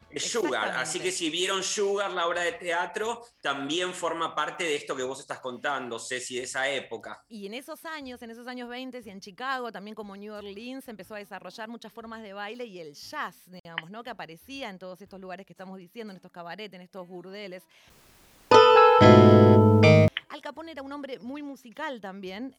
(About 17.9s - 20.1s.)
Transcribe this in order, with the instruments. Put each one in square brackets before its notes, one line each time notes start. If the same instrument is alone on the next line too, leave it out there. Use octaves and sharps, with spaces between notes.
[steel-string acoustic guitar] A4 B4 [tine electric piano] A5 D#6
[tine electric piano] A#4 G#5 E6
[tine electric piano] G#2 A3 [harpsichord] B2 E4 F4
[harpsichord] D#3 D6